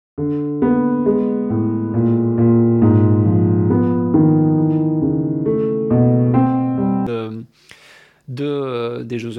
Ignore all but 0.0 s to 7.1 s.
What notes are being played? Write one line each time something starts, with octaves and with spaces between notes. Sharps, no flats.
D3
B3
G#3
A2
A#2
A#2
G#2
F3
B3
D#3
E3
C#3
A3
B2
C4
G3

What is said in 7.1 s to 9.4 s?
euh, de, euh, des Jeux